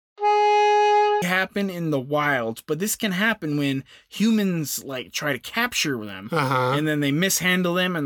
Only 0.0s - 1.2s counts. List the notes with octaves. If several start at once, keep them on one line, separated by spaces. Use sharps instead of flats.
G#4